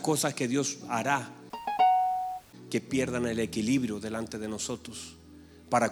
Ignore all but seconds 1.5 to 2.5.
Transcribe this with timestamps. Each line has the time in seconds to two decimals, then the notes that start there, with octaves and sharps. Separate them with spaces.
1.53 A#5
1.67 G#5
1.79 F#5 A#5